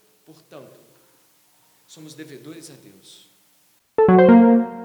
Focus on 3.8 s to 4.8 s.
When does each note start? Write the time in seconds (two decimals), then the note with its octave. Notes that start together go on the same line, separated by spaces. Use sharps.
3.98 A4
4.08 F#3
4.19 C5
4.29 A#3